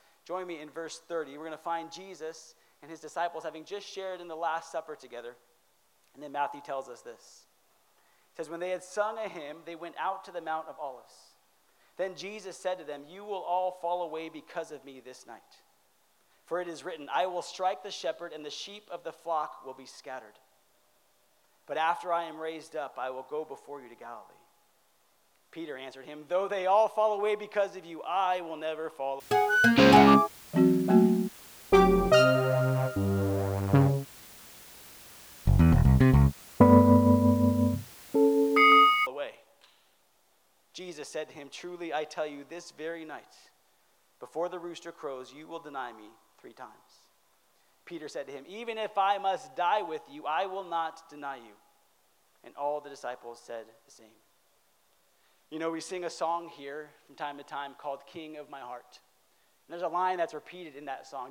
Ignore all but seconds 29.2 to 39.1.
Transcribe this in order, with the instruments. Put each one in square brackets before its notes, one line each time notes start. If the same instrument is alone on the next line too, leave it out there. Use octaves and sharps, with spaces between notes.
[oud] G#4 [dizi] F#5
[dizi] F#6
[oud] A#3
[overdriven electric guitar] C#3 G#3 [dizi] C5
[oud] E4 G#4 [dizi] F#5
[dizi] D6
[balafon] E3 F#3 C4 F#4
F#3 A3 A#3 F#4
[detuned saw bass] F1 [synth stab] F#3 G4 D6
[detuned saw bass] C3 [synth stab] D#5 F6
[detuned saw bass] G2
[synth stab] C#3
[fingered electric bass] F#1
E2
E1
C2
C3
C#2
[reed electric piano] G2 A3 B3 D5 B5
C#4 A4
[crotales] D#6 C7 C#7
D#6